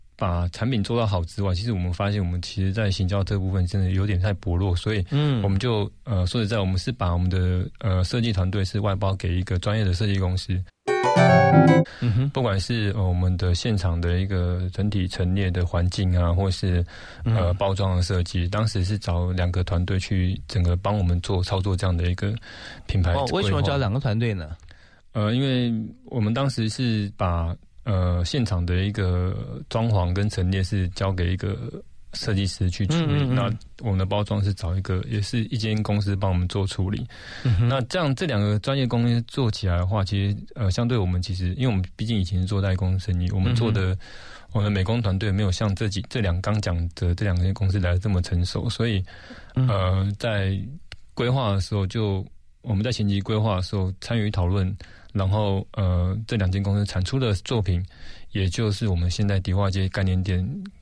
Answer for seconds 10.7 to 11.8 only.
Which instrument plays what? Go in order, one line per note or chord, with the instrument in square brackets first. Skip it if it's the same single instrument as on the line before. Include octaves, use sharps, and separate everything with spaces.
[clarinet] F#4 [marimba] G#4 [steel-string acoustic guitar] G5
[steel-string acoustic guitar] B4 D5 [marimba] A5 B5
[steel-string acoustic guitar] C3 F#5 G5 [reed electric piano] F3 E5 [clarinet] D5
[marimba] G#2 E3 [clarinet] C#5
[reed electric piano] D#3 E3 [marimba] C4 F4 D5 [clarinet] C#4
[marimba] C#4 C5 [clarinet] E4 [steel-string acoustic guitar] F#5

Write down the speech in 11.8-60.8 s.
嗯哼，不管是我们的现场的一个整体陈列的环境啊，或是呃包装的设计，当时是找两个团队去整个帮我们做操作这样的一个品牌。哦，为什么找两个团队呢？呃，因为我们当时是把。呃，现场的一个装潢跟陈列是交给一个设计师去处理，那我们的包装是找一个，也是一间公司帮我们做处理。那这样这两个专业公司做起来的话，其实呃，相对我们其实，因为我们毕竟以前是做代工生意，我们做的我们美工团队没有像这几这两刚讲的这两间公司来的这么成熟，所以呃，在规划的时候，就我们在前期规划的时候参与讨论。然后，呃，这两间公司产出的作品，也就是我们现在迪化街概念店，